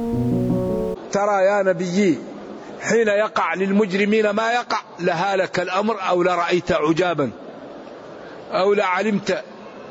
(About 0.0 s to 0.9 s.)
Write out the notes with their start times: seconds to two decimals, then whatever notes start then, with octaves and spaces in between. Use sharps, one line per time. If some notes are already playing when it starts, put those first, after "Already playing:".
Already playing: A#3
0.12 B2
0.31 F#3
0.50 F#3
0.69 A3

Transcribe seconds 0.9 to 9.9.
ترى يا نبيي حين يقع للمجرمين ما يقع لهالك الأمر أو لرأيت عجابا. أو لعلمت